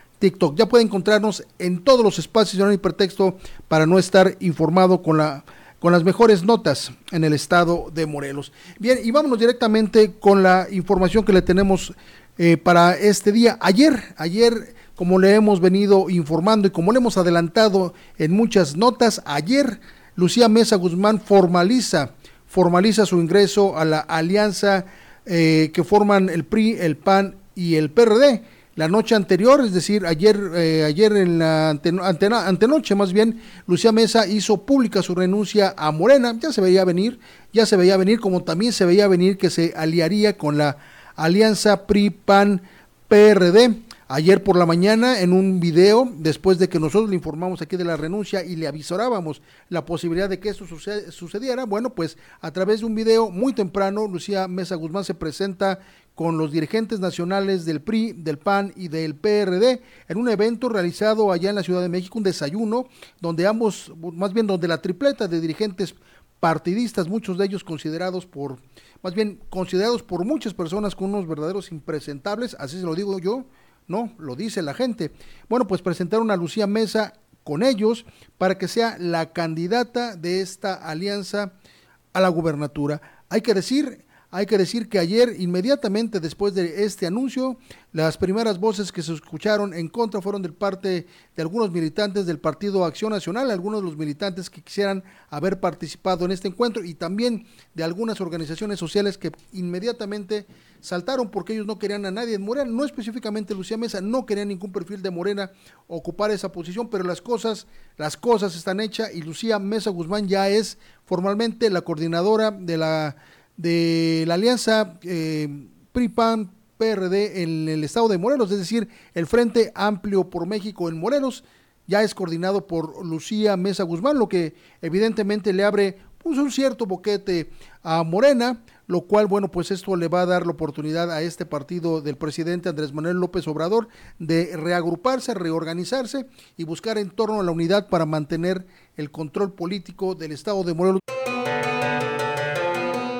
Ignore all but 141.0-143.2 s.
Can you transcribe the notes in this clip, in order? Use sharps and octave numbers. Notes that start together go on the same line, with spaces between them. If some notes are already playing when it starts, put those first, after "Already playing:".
C4
B3
D3
B3
D3
D3
D3
D3
F3
B3
B3